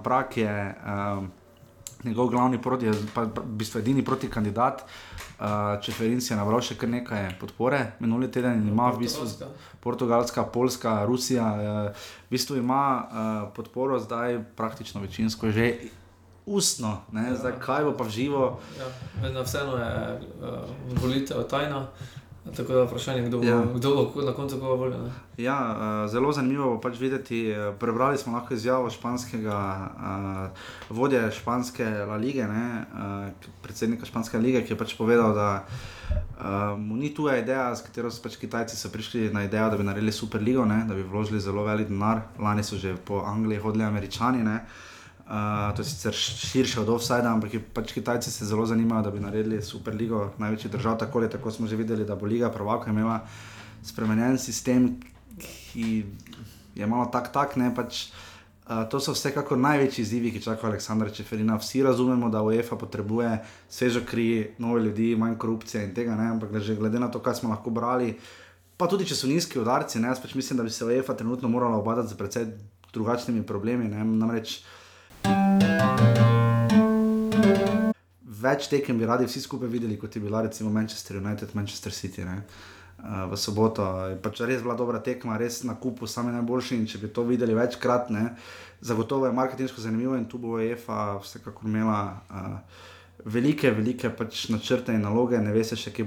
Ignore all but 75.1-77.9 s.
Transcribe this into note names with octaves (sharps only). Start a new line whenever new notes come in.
G3
E3
C3
A#2
A#2
A3
A3
G3
G3
A3